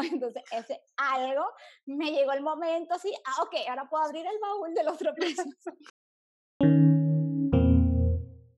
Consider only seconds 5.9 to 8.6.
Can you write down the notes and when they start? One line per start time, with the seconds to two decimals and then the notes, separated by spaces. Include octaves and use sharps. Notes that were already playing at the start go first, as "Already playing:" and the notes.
6.61 D#3 C#4
7.52 E2 A#2 A#3 C4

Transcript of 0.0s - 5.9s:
Entonces, ese algo me llegó el momento así, ah, ok, ahora puedo abrir el baúl de los tropiezos,